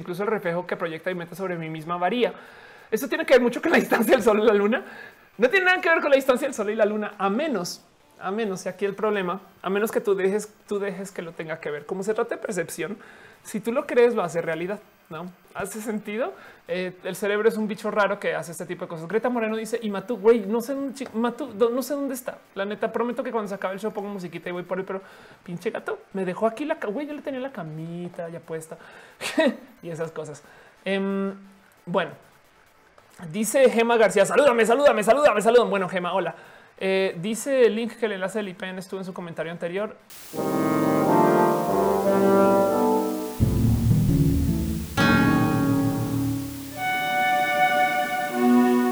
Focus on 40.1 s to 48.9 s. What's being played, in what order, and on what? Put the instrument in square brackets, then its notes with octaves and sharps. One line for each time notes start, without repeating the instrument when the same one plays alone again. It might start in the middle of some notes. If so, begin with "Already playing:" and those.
[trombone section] C2 A2 D#3 G3 G#3 C4
D#3 F3 G3 A3 A#3 D4
D2 G2
B1 A2 C3 G3
B3 D#4 A4
[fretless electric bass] C2 A2 C3 F3
D1 A#2
D#3 G3 B3
D1 C#2 F3 C#4
D#2
D2 E3 A3
[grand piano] E1 A1 D#2 [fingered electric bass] A#2 F#3 A#3 [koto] C#4 D#4
[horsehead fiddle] D5 F#5
B3 F#4